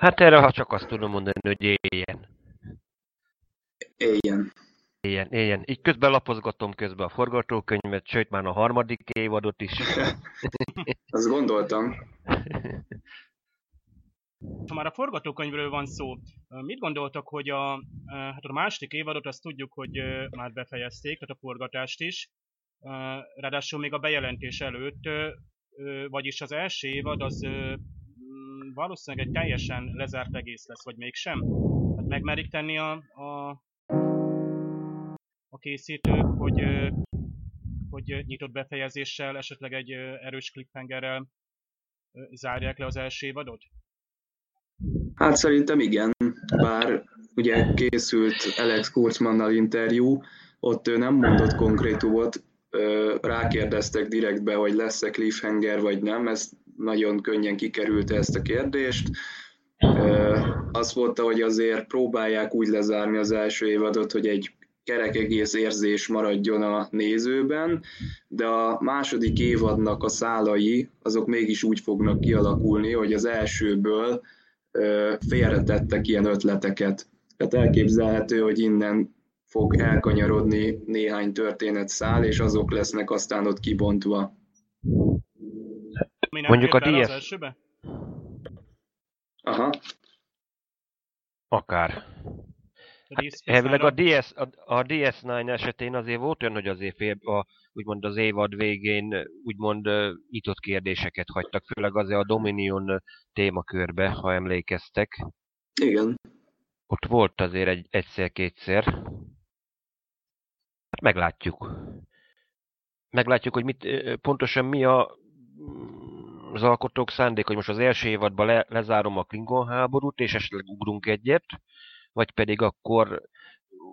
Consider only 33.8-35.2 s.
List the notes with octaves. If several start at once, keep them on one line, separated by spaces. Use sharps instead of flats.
D#3 F#3 C4 D#4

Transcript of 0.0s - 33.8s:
Hát erre ha csak azt tudom mondani, hogy éljen. Éljen. Éljen, éljen. Így közben lapozgatom közben a forgatókönyvet, sőt már a harmadik évadot is. azt gondoltam. Ha már a forgatókönyvről van szó, mit gondoltak, hogy a, hát a második évadot azt tudjuk, hogy már befejezték, tehát a forgatást is, ráadásul még a bejelentés előtt, vagyis az első évad az valószínűleg egy teljesen lezárt egész lesz, vagy mégsem? Hát megmerik tenni a, a,